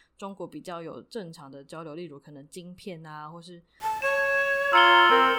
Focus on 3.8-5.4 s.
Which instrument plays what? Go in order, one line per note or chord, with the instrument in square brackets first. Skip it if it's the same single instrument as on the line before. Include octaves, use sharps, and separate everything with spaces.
[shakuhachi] A5
[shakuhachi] C#5 [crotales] E7
[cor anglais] F4 [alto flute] A#5 [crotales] E6 C#7 G7
[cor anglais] C4 [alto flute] A#4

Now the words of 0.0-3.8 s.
中国比较有正常的交流，例如可能晶片啊，或是